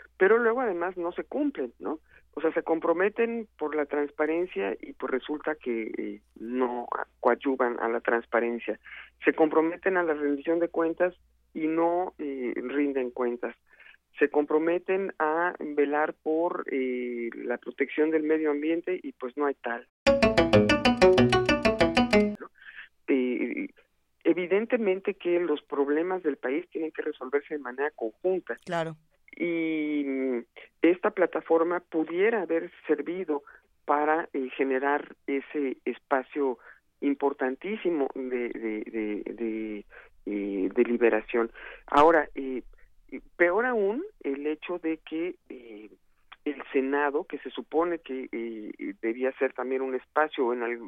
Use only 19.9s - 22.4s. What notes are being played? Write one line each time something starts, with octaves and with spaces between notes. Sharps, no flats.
C#4
A3
E3
G#2
D4
B3
F#3
B2
F#4
D4
A3
E3
B3
G#3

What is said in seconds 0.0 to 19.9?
pero luego además no se cumplen, ¿no? O sea, se comprometen por la transparencia y pues resulta que eh, no coadyuvan a la transparencia. Se comprometen a la rendición de cuentas y no eh, rinden cuentas. Se comprometen a velar por la protección del medio ambiente y pues no hay tal,